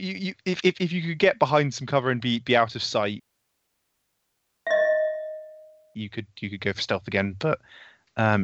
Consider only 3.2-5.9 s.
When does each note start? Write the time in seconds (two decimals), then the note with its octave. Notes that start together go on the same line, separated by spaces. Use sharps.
4.67 D#5 E5